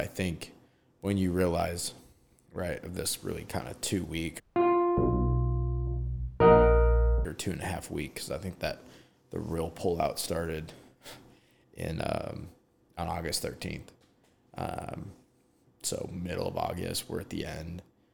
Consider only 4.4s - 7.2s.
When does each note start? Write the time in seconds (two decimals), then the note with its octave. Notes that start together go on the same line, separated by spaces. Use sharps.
4.56 F4
4.97 B1
6.40 A#1 A#4 D#5 F#5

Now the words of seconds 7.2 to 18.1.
or two and a half week, because I think that the real pullout started in um, on August thirteenth. Um, So middle of August, we're at the end,